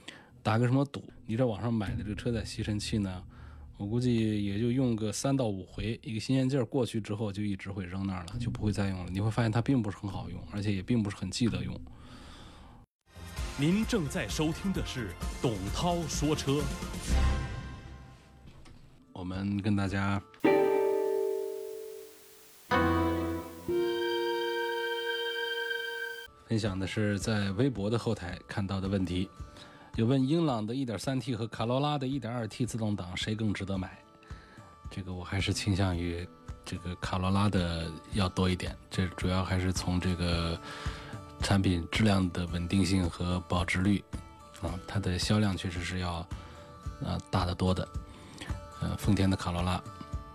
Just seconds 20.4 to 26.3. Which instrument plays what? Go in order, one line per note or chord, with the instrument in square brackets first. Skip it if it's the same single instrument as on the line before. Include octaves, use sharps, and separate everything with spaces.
[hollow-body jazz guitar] D#4 G4 A4 D5
[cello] F2 E4 [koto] B3 C4 F#4
[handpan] F4 [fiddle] A#4 [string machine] G6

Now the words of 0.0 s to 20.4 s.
打个什么赌？你在网上买的这个车载吸尘器呢？我估计也就用个三到五回，一个新鲜劲儿过去之后，就一直会扔那儿了，就不会再用了。你会发现它并不是很好用，而且也并不是很记得用。您正在收听的是董涛说车。我们跟大家